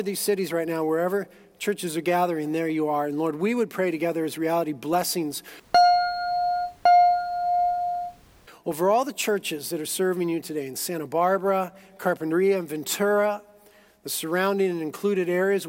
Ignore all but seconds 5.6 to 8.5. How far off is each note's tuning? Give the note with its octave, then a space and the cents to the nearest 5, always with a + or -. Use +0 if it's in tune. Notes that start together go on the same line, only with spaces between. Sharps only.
F5 +30
F5 +25